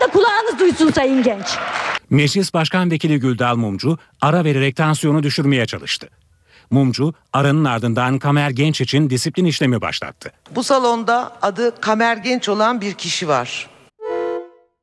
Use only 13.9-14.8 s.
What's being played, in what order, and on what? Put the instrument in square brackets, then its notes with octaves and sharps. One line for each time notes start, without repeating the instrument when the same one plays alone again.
[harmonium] A4
B4
F4